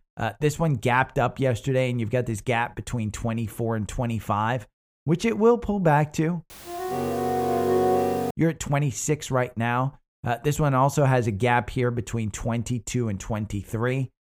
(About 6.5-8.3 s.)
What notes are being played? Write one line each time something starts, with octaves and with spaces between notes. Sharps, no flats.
F4
F#4
F#2 C#3 F#3 B3 G4
F4
F#4
F4
F#4
G4